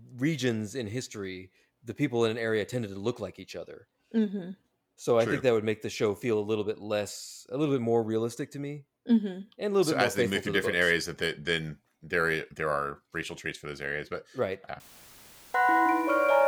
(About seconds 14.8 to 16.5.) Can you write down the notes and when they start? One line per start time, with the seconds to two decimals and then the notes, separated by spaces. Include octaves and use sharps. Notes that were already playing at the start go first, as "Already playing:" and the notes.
15.54 B4 F#5 B5 C6 F#6 A#6
15.69 E4
15.86 D#4 D7
16.07 C#5 D5 C#6 F6 D7
16.29 C#5 D#5 G#5 A#5